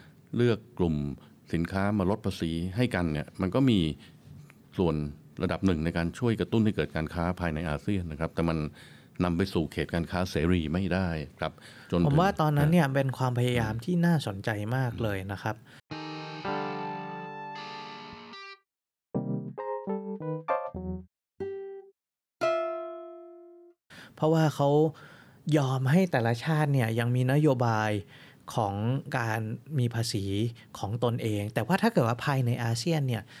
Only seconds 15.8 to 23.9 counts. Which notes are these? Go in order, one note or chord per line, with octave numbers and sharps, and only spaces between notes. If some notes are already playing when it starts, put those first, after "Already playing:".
D#3 F3 D#4 G4 A4 G#5
D3 G3 A4 F5 A5
A#3 G#4
G4
C3 D#3 G3 A#3
G#4 C5 A#5
G3 A4
D#3 B4
C5 C#5 D#5 F5 A5 D6
E2 F#3
G4
F4 E5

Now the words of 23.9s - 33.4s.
เพราะว่าเขายอมให้แต่ละชาติเนี่ยยังมีนโยบายของการมีภาษีของตนเอง แต่ว่าถ้าเกิดว่าภายในอาเซียนเนี่ย